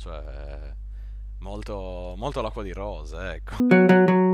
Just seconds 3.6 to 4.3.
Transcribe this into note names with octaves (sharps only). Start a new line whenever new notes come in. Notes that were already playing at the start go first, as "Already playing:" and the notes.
Already playing: B3
F#3
F#3
F#3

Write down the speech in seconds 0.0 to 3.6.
Cioè, molto, molto l'acqua di rose, ecco.